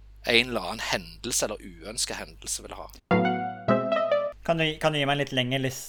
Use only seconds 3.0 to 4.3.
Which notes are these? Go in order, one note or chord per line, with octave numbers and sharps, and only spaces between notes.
A2 F#3 B3 F5
F#5
B2 G#3 C4 E5
E5
D#5
D5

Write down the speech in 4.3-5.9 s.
Kan du, kan du gi meg en litt lengre